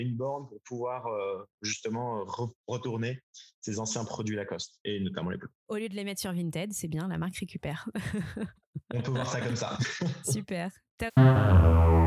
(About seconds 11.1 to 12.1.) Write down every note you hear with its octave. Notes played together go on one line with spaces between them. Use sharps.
C3
G#2
F#2
E2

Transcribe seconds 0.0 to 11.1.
une borne pour pouvoir justement retourner ces anciens produits Lacoste et notamment les bleus. Au lieu de les mettre sur Vinted, c'est bien, la marque récupère. on peut voir ça comme ça. Super. T'as